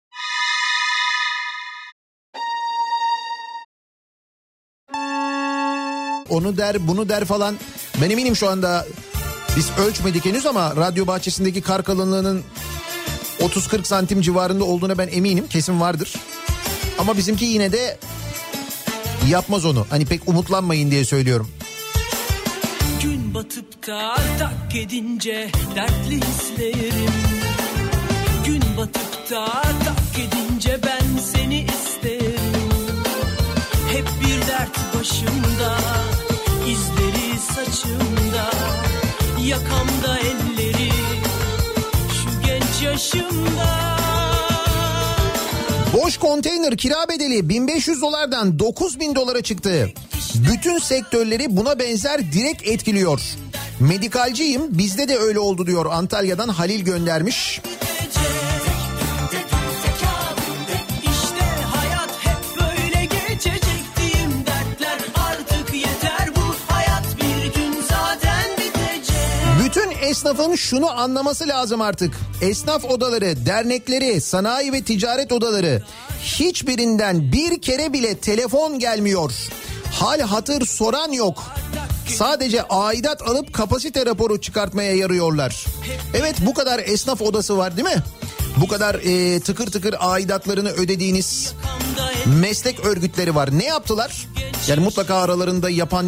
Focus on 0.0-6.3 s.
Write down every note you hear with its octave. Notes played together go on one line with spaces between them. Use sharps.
B5 D#6 A6 A#6 C7
A#5
C#4 A5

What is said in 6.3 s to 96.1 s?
onu der bunu der falan. Ben eminim şu anda biz ölçmedik henüz ama radyo bahçesindeki kar kalınlığının 30-40 santim civarında olduğuna ben eminim. Kesin vardır. Ama bizimki yine de yapmaz onu. Hani pek umutlanmayın diye söylüyorum. Gün batıp da tak edince dertli hislerim Gün batıp da tak edince ben seni isterim Hep bir dert başımda konteyner kira bedeli 1500 dolardan 9000 dolara çıktı. Bütün sektörleri buna benzer direkt etkiliyor. Medikalciyim bizde de öyle oldu diyor Antalya'dan Halil göndermiş. Bütün esnafın şunu anlaması lazım artık. Esnaf odaları, dernekleri, sanayi ve ticaret odaları hiçbirinden bir kere bile telefon gelmiyor. Hal hatır soran yok. Sadece aidat alıp kapasite raporu çıkartmaya yarıyorlar. Evet bu kadar esnaf odası var değil mi? Bu kadar e, tıkır tıkır aidatlarını ödediğiniz meslek örgütleri var. Ne yaptılar? Yani mutlaka aralarında yapan